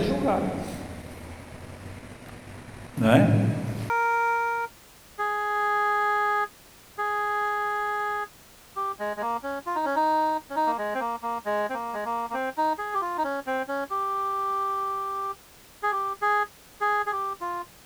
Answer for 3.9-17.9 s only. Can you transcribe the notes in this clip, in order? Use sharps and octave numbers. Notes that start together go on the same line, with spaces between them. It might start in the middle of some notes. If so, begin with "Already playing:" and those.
Already playing: A#4
G#4
G#4
G4
G#3
G#3
A#3
C#4
F4
D#4
C#4
D#4
C#4
D#4
A#3
G#3
C4
A#3
A#3
G#3
C4
A#3
G#3
A#3
A#3
C4
D#4
G#4
G4
F4
D#4
C#4
C4
C#4
G4
G#4
G4
G#4
G#4
G#4
G4
F4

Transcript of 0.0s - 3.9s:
julgado. Né?